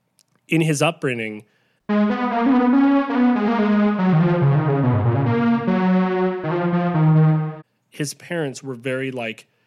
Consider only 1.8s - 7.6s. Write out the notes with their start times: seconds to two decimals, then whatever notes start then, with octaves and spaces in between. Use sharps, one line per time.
1.89 G#3
2.10 B3
2.31 A#3
2.46 C#4
2.52 B3
2.73 C#4
3.10 A#3
3.15 B3
3.35 G#3
3.48 A#3
3.59 G#3
3.99 F#3
4.13 D#3
4.20 F3
4.42 C#3
4.55 D#3
4.69 C#3
4.83 B2
4.94 G#2
5.05 A#2
5.15 C#3
5.26 A#3
5.67 F#3
6.43 D#3
6.51 F3
6.72 F3
6.94 D#3
7.15 D#3